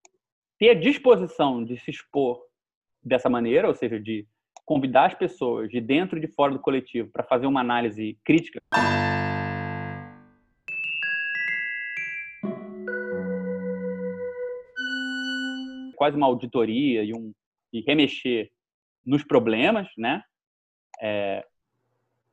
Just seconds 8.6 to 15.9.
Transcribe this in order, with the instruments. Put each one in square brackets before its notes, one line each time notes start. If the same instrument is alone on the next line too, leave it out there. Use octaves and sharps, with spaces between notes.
[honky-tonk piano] G1 A5 G6
[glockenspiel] E7
F7
G#6
B6
C7
D7
[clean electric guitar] G#3 F#4 E5
[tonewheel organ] B4
[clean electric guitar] F#2
[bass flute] C4 [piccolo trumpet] F#6